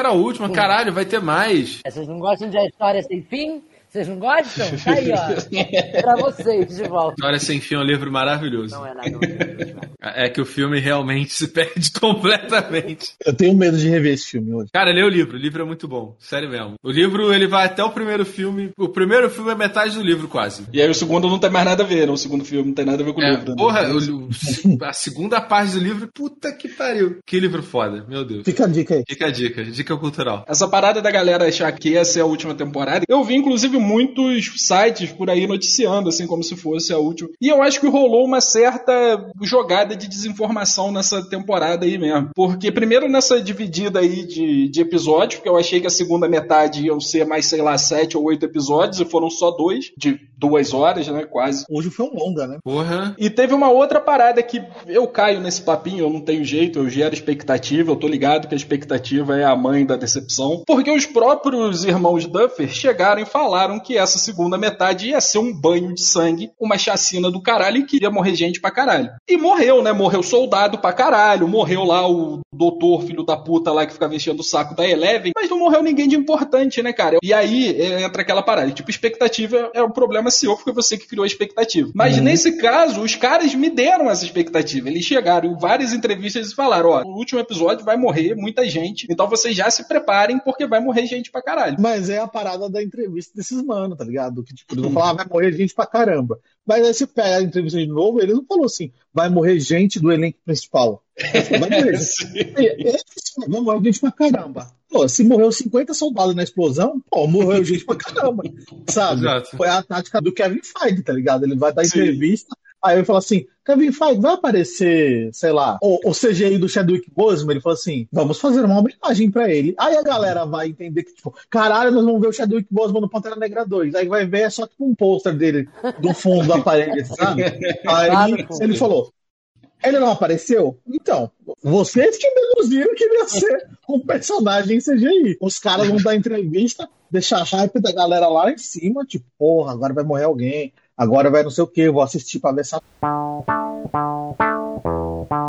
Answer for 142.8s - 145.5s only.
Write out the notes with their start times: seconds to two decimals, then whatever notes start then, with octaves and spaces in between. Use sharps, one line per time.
143.03 D3
143.48 A3 D4 A4
143.94 D3
144.40 A3 D4 A4
144.85 E2
145.31 D3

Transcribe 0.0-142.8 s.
era a última, caralho, vai ter mais. Vocês não gostam de a história sem fim? Vocês não gostam? Tá aí, ó. pra vocês, de volta. História Sem Fim é um livro maravilhoso. Não é nada. É que o filme realmente se perde completamente. Eu tenho medo de rever esse filme hoje. Cara, lê o livro. O livro é muito bom. Sério mesmo. O livro, ele vai até o primeiro filme. O primeiro filme é metade do livro, quase. E aí o segundo não tem mais nada a ver, né? O segundo filme não tem nada a ver com o É, livro. né? porra, o- o- a segunda parte do livro, puta que pariu. Que livro foda, meu Deus. Fica a dica aí. Fica a dica, dica cultural. Essa parada da galera achar que essa é a última temporada, eu vi inclusive muitos sites por aí noticiando, assim, como se fosse a última. E eu acho que rolou uma certa jogada de desinformação nessa temporada aí mesmo. Porque, primeiro, nessa dividida aí de, de episódios, porque eu achei que a segunda metade iam ser mais, sei lá, sete ou oito episódios, e foram só dois, de duas horas, né, quase. Hoje foi um longa, né? Porra. E teve uma outra parada que eu caio nesse papinho, eu não tenho jeito, eu gero expectativa, eu tô ligado que a expectativa é a mãe da decepção. Porque os próprios irmãos Duffer chegaram e falaram que essa segunda metade ia ser um banho de sangue, uma chacina do caralho e que ia morrer gente pra caralho. E morreu, né? Morreu soldado pra caralho, morreu lá o doutor, filho da puta lá que ficava enchendo o saco da Eleven, mas não morreu ninguém de importante, né, cara? E aí é, entra aquela parada. Tipo, expectativa é um problema seu, porque você que criou a expectativa. Mas nesse caso, os caras me deram essa expectativa. Eles chegaram em várias entrevistas e falaram: ó, no último episódio vai morrer muita gente, então vocês já se preparem, porque vai morrer gente pra caralho. Mas é a parada da entrevista desses manos, tá ligado? Que tipo, eles vão falar, ah, vai morrer gente pra caramba. Mas aí você pega a entrevista de novo, ele não falou assim, vai morrer gente do elenco principal. Vai morrer. Falou, vai morrer gente pra caramba. Pô, se morreu 50 soldados na explosão, pô, morreu gente pra caramba. Sabe? Exato. Foi a tática do Kevin Feige, tá ligado? Ele vai dar Sim. entrevista, aí ele fala assim, Kevin Feige, vai aparecer, sei lá, o, o CGI do Chadwick Boseman? Ele falou assim, vamos fazer uma homenagem pra ele. Aí a galera vai entender que, tipo, caralho, nós vamos ver o Chadwick Boseman no Pantera Negra 2. Aí vai ver, é só tipo um pôster dele do fundo da parede, sabe? Aí ele falou, ele não apareceu? Então, vocês que deduziram que ele ia ser um personagem CGI. Os caras vão dar entrevista, deixar a hype da galera lá em cima, tipo, porra, agora vai morrer alguém, agora vai não sei o que, vou assistir pra ver essa